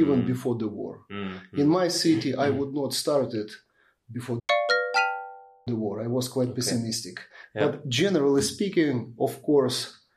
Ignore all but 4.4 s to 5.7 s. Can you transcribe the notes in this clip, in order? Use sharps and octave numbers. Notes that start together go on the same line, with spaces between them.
D5 F5 C#6 C#7
B4 F6 A#6
G5 A5 F6 B6 D#7 F7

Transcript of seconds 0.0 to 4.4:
even before the war. Mm. In my city, I would not start it before